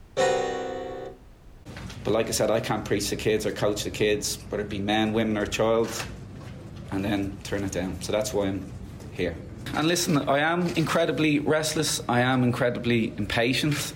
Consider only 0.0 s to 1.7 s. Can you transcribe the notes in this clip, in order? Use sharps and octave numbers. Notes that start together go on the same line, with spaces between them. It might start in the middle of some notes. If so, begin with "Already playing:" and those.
C2 C4 F#4 B4 A#5